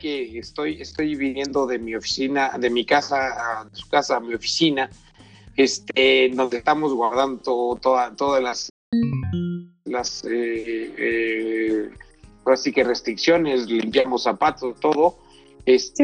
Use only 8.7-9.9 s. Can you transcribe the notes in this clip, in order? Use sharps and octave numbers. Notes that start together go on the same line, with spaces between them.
A#3
C#3
C3
F#2
F3